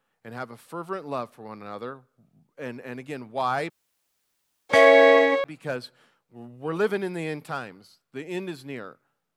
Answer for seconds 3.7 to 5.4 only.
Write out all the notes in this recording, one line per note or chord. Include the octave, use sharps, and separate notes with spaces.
C#4 A#4 C#5 E5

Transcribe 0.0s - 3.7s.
and have a fervent love for one another. And, and again, why?